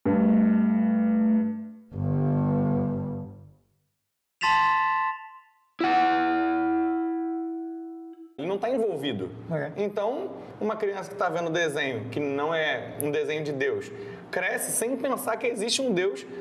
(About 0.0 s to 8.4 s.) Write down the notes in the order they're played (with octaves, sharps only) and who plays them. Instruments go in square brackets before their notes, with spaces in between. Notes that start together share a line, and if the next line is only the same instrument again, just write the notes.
[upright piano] G2 [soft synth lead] A3
[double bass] G1 G2
[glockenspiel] A5 C6 A6 B6 E7 F7
[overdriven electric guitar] E4 F#5